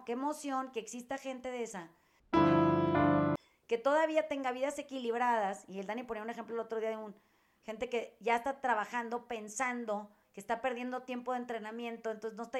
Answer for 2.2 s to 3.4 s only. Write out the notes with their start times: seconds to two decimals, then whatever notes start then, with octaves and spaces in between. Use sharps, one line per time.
2.33 G2 D3 F3 E4
2.94 G2 D3 F3 D4 F4